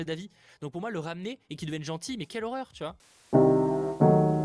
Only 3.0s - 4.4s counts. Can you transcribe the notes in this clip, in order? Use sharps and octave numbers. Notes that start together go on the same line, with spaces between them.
C2 C3 D#3 G3
D#2 D#3 F#3 A3 D#4